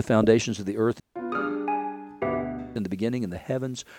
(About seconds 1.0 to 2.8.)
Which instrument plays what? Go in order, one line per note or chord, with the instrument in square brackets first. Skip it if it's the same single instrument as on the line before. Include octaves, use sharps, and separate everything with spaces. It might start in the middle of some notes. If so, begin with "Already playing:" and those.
[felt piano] B3 F4
[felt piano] G3 D4 G#4 [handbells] D#6 F6
[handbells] G#5
[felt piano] D2 B2 [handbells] G4 B4 E5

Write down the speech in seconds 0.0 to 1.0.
the foundations of the earth